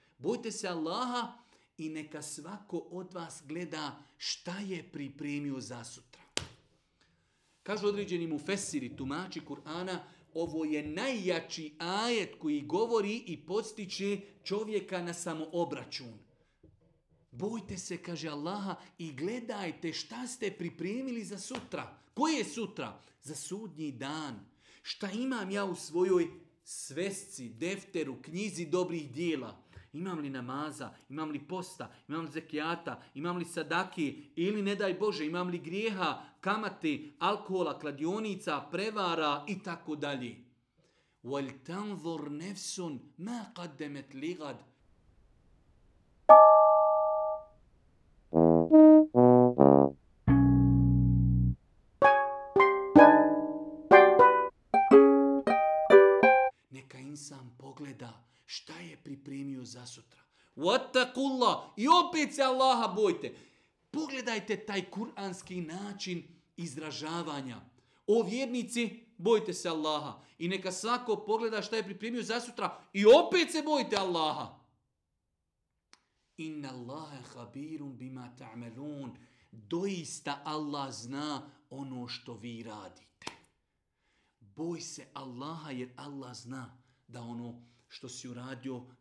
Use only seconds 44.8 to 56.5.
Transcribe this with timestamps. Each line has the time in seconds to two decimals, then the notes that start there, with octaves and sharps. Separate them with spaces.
46.29 D#5 G#5 A5 D6
48.34 E2
48.72 D#4
49.16 B2
49.58 C#2
50.27 B1 C#4
52.02 C#5 G#5
52.56 G4 C6
52.96 D4 D#4 B4 G#5
53.91 F#4 G4 D5 G5 C6
54.19 B4
54.74 G5
54.91 C#4 G#4 G#5
55.47 D#5 G5
55.90 G4 B4 D5
56.23 C5 G5 G#5